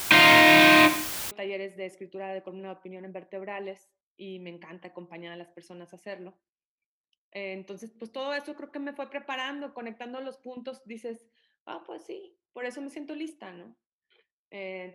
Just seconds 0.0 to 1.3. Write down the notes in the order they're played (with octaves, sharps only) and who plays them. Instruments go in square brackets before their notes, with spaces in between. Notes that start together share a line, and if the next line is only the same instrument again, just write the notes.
[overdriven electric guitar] D#4 F4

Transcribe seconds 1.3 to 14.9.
talleres de escritura de columna de opinión en vertebrales y me encanta acompañar a las personas a hacerlo. Eh, entonces, pues todo eso creo que me fue preparando, conectando los puntos, dices, ah, pues sí, por eso me siento lista, ¿no? Eh,